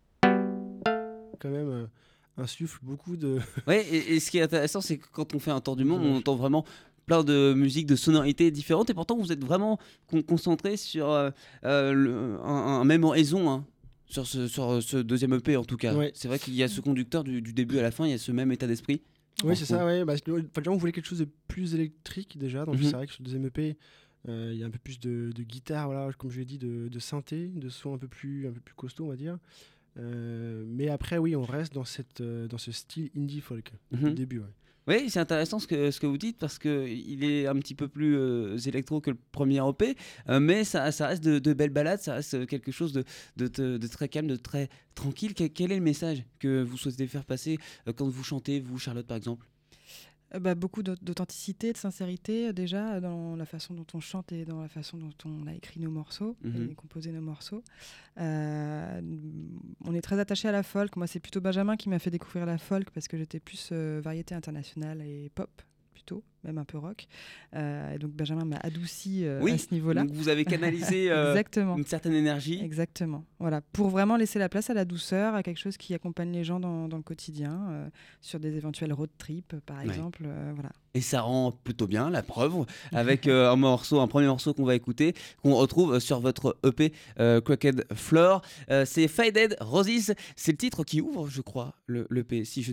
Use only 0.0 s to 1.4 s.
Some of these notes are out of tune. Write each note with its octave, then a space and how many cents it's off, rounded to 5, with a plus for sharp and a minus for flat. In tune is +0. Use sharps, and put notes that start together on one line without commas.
G3 +0 B3 +0 F#4 +0
A3 +0 F5 +0